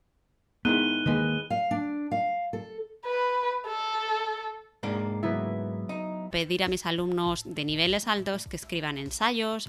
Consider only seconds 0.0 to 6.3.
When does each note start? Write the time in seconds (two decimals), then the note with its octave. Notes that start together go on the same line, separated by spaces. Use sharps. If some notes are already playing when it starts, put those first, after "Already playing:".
0.65 G#2 D#3 E3 B3 F#6 D#7 G7
1.06 D#3 G#3 A#3 B4 D#5
1.50 F5
1.71 D4
2.12 F5
2.53 A4
3.06 B4
3.67 A4
4.83 G#2 A#3 D4
5.23 F#3 B3 E4
5.89 D#4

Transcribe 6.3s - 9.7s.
pedir a mis alumnos de niveles altos que escriban ensayos,